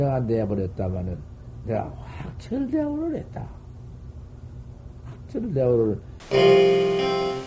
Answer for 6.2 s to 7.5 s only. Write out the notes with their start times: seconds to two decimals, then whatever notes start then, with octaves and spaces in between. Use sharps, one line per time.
6.32 C2 C3 F3
6.99 C4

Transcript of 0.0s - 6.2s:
내가 내버렸다마는 내가 확철대오를 했다. 확철대오를